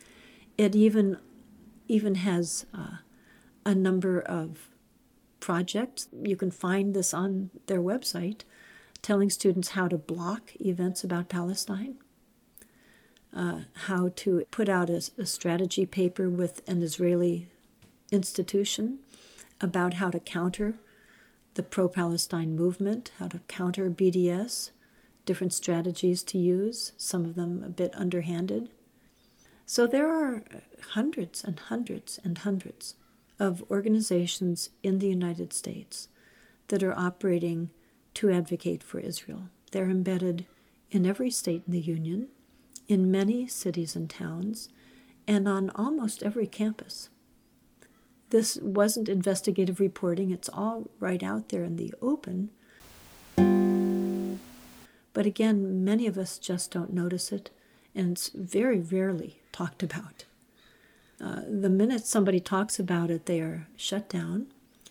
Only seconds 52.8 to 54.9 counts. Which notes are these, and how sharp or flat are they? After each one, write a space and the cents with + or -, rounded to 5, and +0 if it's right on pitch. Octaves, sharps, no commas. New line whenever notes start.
G3 +0 B3 +0 F4 +0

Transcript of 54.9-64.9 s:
but again, many of us just don't notice it, and it's very rarely talked about. Uh, the minute somebody talks about it, they are shut down.